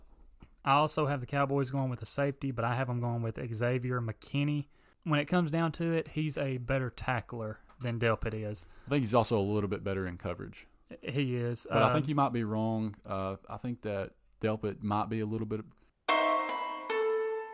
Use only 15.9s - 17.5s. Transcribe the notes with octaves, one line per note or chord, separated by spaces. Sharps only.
D#4 C5 E5 C#6
B5
A4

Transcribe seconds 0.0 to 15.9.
I also have the Cowboys going with a safety, but I have them going with Xavier McKinney. When it comes down to it, he's a better tackler than Delpit is. I think he's also a little bit better in coverage, He is. but I uh, think you might be wrong. Uh, I think that Delpit might be a little bit